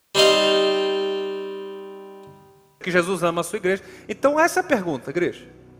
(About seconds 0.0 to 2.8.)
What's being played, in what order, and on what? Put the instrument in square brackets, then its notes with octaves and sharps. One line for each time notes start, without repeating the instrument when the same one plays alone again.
[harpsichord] G3 C4 D#4 F5